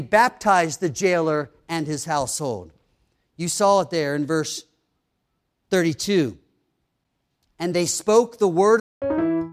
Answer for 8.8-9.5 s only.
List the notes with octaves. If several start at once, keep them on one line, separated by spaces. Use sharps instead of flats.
C#4
D#4
E3 E4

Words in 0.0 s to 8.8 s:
baptized the jailer and his household. You saw it there in verse 32 and they spoke the word